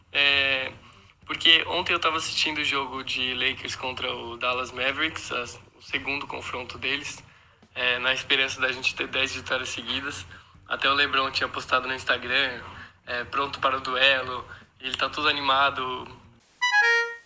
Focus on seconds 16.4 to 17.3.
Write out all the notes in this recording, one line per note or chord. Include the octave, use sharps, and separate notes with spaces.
B5
G#5
A#4